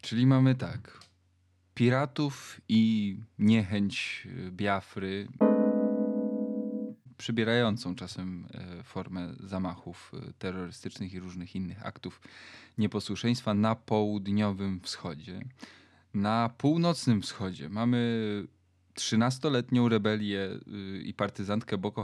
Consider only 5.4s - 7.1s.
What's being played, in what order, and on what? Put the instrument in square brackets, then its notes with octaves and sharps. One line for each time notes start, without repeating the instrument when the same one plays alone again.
[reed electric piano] G#3 A3 C4 D4 B4 D#5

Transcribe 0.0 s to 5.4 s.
Czyli mamy tak, piratów i niechęć e, Biafry,